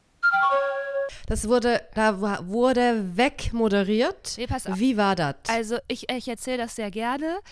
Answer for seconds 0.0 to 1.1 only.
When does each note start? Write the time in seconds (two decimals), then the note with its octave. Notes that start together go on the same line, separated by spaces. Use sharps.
0.23 F6
0.32 G5
0.42 C#6
0.51 C#5